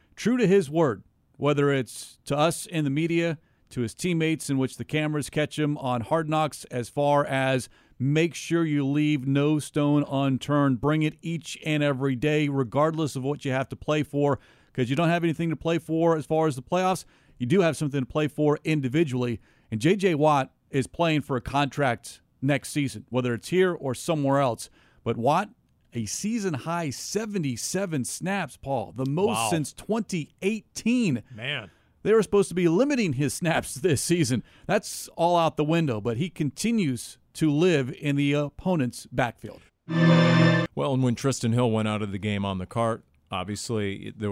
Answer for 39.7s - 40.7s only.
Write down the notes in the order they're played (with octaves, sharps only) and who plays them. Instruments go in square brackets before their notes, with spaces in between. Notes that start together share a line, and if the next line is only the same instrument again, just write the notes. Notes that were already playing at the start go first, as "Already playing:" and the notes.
[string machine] B2 E3 D#4 C5 D5 A6